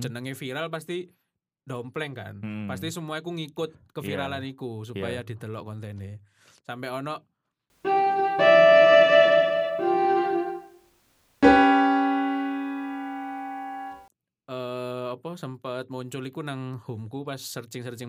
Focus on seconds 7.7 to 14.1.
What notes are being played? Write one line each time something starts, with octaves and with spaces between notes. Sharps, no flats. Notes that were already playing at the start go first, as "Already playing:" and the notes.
G4
D5 E5
F4 G4
C#4 G4 B4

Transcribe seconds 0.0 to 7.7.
jenenge viral pasti dompleng kan Hmm. pasti semua aku ngikut keviralan iku supaya Iya. didelok kontennya sampai ono